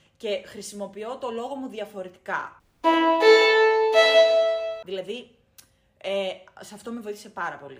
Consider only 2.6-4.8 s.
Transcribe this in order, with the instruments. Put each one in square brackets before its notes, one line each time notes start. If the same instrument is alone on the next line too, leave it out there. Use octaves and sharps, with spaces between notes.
[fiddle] E4
A4
E5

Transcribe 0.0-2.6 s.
και χρησιμοποιώ το λόγο μου διαφορετικά.